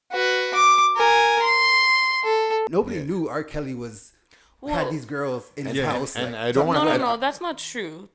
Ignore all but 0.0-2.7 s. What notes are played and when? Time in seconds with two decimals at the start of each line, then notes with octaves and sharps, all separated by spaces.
0.13 F#4 B4
0.55 D6
0.97 A#4 G#5
1.43 C6
2.24 A4